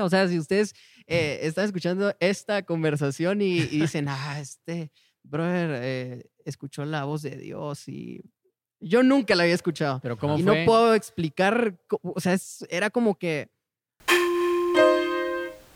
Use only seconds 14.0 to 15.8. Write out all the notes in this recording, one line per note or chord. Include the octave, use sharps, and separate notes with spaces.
F4
D#4 C5 D#5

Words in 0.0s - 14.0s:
O sea, si ustedes eh, están escuchando esta conversación y, y dicen, ah, este brother eh, escuchó la voz de Dios y yo nunca la había escuchado. Pero ¿cómo y fue? no puedo explicar, o sea, es- era como que